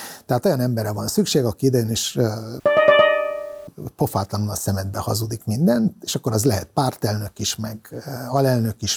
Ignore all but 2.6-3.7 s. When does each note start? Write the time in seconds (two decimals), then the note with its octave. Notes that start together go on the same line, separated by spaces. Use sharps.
2.66 D5
2.77 D#5
2.88 D5
2.99 D#5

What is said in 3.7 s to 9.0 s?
pofátlanul a szemedbe hazudik minden, és akkor az lehet pártelnök is, meg eh, alelnök is,